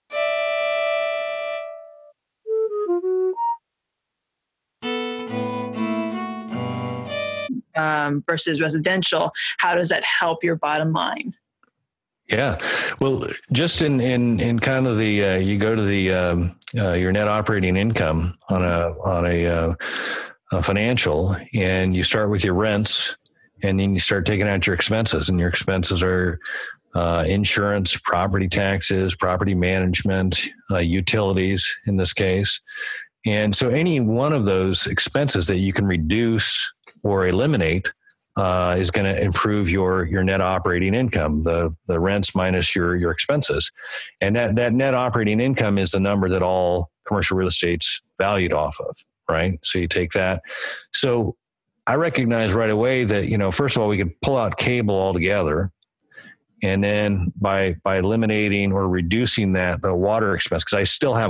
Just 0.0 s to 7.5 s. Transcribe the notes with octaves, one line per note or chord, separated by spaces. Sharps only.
D5 E5
A4
G#4
F4
F#4
A#5
B3 A4
A2 B3 B4
A3 A#3 E4
F#4
G2 B2 A#3
D5 D#5